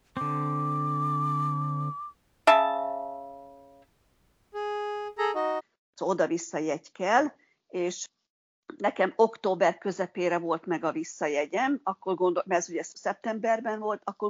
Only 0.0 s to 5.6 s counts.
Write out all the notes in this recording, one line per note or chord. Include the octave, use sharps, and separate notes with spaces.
D3 C4 D6
C#3 E5 A5
G#4
G#4 A4 A#5
D#4 F#4 D#5